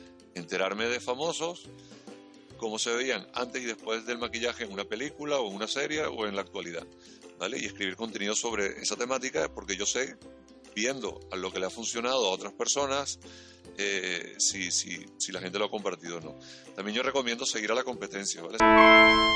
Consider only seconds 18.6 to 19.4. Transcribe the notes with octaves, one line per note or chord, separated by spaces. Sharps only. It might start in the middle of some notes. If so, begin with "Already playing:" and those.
Already playing: A3 E4
C6